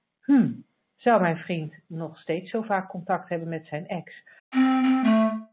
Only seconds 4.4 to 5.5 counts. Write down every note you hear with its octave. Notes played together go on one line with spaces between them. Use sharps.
C4
C4
A3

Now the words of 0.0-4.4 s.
hmm, zou mijn vriend nog steeds zo vaak contact hebben met zijn ex?